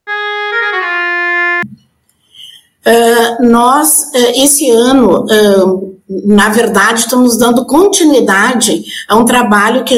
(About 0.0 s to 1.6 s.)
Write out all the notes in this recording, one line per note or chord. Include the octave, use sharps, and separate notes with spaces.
G#4
A#4
G#4
F#4
F4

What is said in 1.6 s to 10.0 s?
Uh, nós, uh, esse ano, uh, na verdade, estamos dando continuidade a um trabalho que